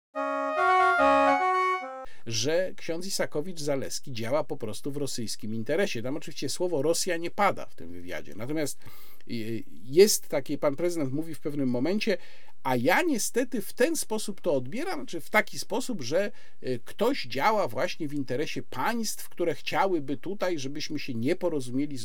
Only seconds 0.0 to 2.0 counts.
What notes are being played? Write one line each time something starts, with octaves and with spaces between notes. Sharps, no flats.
C#4 D#5
F#4 F5
F#5
F5
C#4 D#5
F#5
F#4
F#5
C4